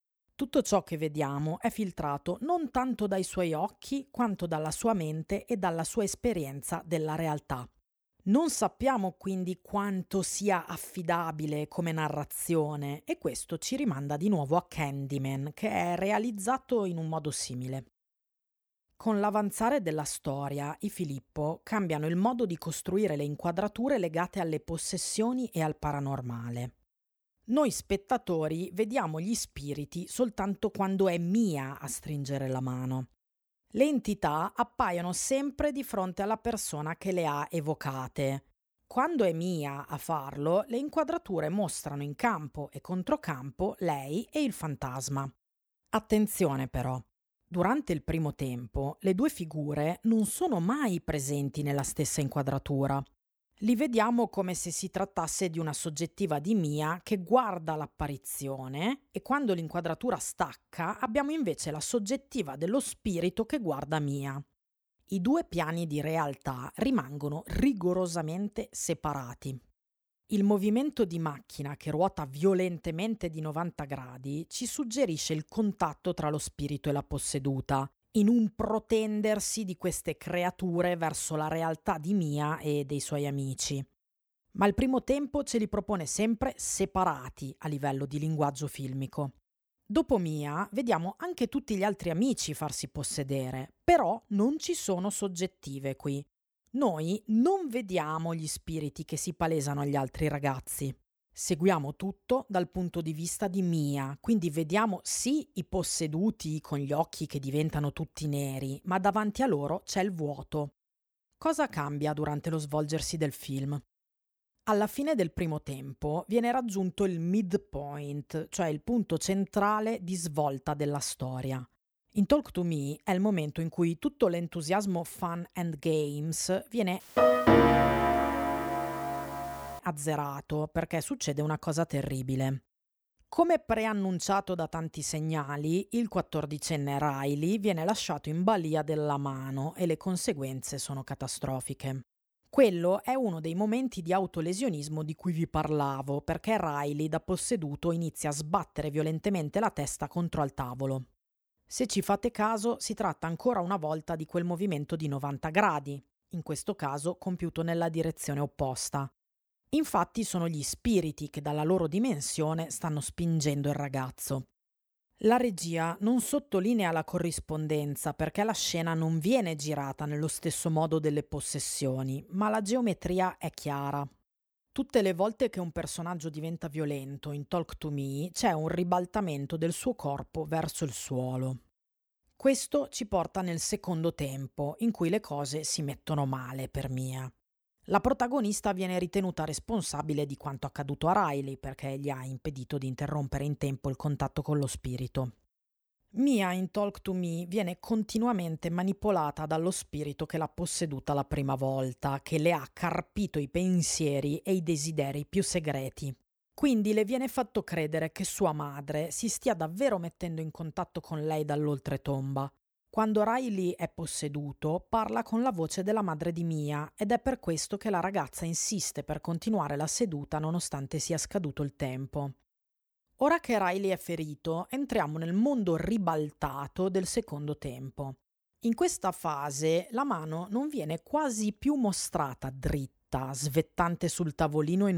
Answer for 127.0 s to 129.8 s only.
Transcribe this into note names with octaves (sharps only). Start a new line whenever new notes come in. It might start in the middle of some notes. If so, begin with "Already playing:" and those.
B3 D#5 D#6
C#2 A2 A#3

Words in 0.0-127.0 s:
Tutto ciò che vediamo è filtrato non tanto dai suoi occhi quanto dalla sua mente e dalla sua esperienza della realtà. Non sappiamo quindi quanto sia affidabile come narrazione e questo ci rimanda di nuovo a Candyman, che è realizzato in un modo simile. Con l'avanzare della storia, i Filippo cambiano il modo di costruire le inquadrature legate alle possessioni e al paranormale. Noi spettatori vediamo gli spiriti soltanto quando è Mia a stringere la mano. Le entità appaiono sempre di fronte alla persona che le ha evocate. Quando è Mia a farlo, le inquadrature mostrano in campo e controcampo lei e il fantasma. Attenzione però, durante il primo tempo le due figure non sono mai presenti nella stessa inquadratura li vediamo come se si trattasse di una soggettiva di Mia che guarda l'apparizione e quando l'inquadratura stacca abbiamo invece la soggettiva dello spirito che guarda Mia. I due piani di realtà rimangono rigorosamente separati. Il movimento di macchina che ruota violentemente di 90 gradi ci suggerisce il contatto tra lo spirito e la posseduta, in un protendersi di queste creature verso la realtà di Mia e dei suoi amici. Ma il primo tempo ce li propone sempre separati a livello di linguaggio filmico. Dopo Mia vediamo anche tutti gli altri amici farsi possedere, però non ci sono soggettive qui. Noi non vediamo gli spiriti che si palesano agli altri ragazzi. Seguiamo tutto dal punto di vista di Mia, quindi vediamo sì i posseduti con gli occhi che diventano tutti neri, ma davanti a loro c'è il vuoto. Cosa cambia durante lo svolgersi del film? Alla fine del primo tempo viene raggiunto il midpoint, cioè il punto centrale di svolta della storia. In Talk to Me è il momento in cui tutto l'entusiasmo fun and games viene